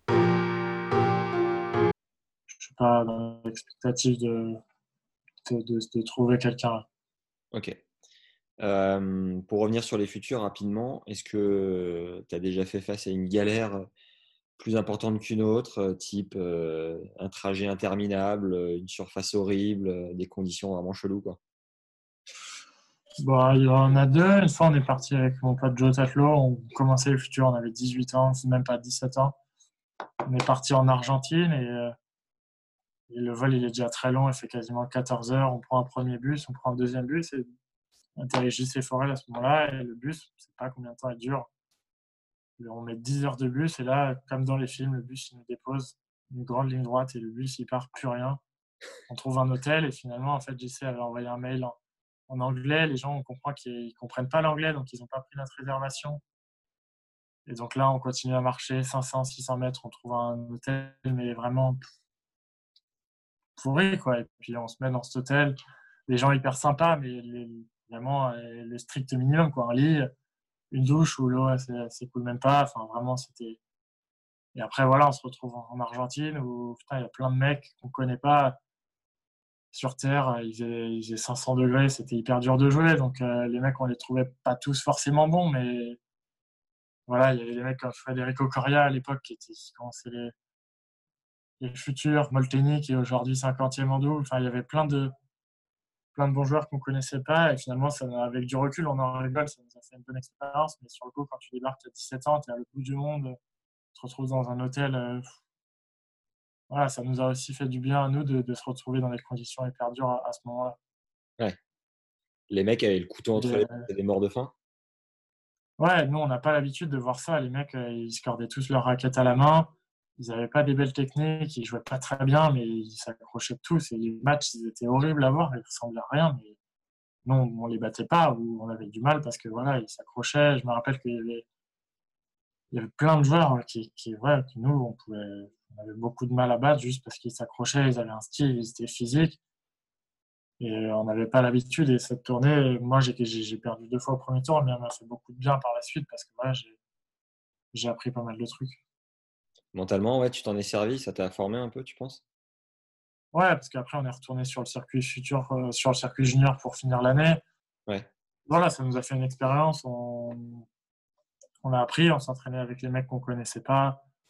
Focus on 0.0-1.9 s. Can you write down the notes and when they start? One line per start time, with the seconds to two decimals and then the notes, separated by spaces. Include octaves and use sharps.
0.08 A#2 F3 G4 A#4
0.91 A#2 F3 G4
1.33 F4
1.73 A#2 F3 F4 G#4